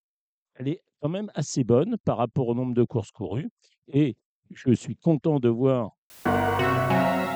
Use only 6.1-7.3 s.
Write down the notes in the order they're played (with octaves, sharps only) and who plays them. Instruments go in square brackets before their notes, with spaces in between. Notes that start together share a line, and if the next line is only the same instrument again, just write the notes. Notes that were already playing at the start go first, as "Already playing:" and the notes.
[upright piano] G1 [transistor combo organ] A#4 F#5
[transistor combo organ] C3 [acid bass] F#4 [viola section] E5
[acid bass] F#3 [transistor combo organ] C4 [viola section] E5 F5 A#5 [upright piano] G#5